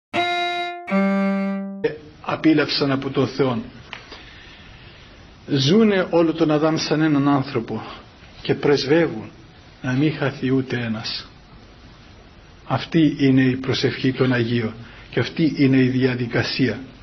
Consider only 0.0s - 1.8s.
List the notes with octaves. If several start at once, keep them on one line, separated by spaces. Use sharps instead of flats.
F4
G3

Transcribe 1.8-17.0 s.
απίλευσαν από τον Θεό ζούνε όλο τον Αδάμ σαν έναν άνθρωπο και πρεσβεύουν να μην χαθεί ούτε ένας. Αυτή είναι η προσευχή των Αγίων και αυτή είναι η διαδικασία.